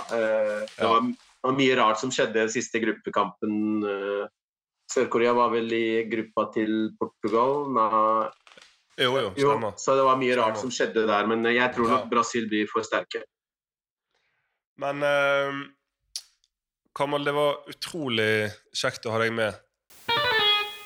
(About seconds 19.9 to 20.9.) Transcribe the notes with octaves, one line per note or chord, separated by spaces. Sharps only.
A#4
D5
B4
A4
G#4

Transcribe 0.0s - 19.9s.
Det var det var mye rart som skjedde den siste gruppekampen. eh, Sør-Korea var vel i gruppa til Portugal? Nei, Jo, jo, jo, så det var mye rart Stemmer. som skjedde der. Men jeg tror nok. Brasil blir for sterke. Men uh, Kamal, det var utrolig kjekt å ha deg med.